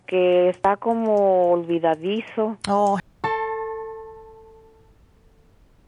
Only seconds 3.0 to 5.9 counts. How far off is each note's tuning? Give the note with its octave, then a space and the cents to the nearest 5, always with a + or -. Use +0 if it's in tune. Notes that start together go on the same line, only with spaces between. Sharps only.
A4 +20 A5 +0 C#6 -45